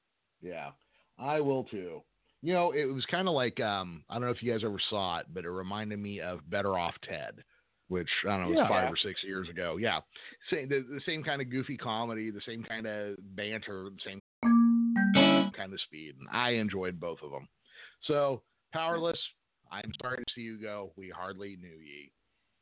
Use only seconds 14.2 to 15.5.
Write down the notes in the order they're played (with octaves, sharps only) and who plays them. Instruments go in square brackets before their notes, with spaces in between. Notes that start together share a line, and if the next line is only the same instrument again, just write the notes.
[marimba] A#3 D6 G#6
G3 G6
[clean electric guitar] D3 C#4 E4